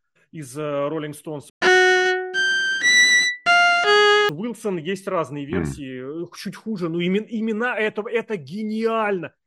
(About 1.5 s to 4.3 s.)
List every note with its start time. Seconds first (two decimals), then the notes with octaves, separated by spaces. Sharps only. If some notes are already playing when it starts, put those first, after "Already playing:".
1.62 F#4
2.35 G6
2.83 B6
3.46 F5
3.86 G#4